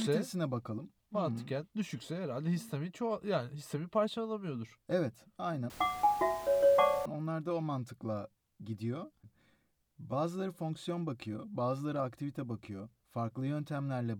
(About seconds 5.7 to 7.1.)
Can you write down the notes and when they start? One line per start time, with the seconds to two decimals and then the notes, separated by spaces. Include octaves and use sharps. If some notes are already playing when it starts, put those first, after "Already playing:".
5.80 F#5 D6
6.03 G#5
6.21 F#4 E5
6.47 C#5
6.63 C#5
6.78 C5 D5 F#5 A5 C#6 D6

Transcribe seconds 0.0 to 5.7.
Aktivitesine bakalım. Mantıken düşükse herhalde histamin çoğal yani histamin parçalanamıyordur. Evet, aynen.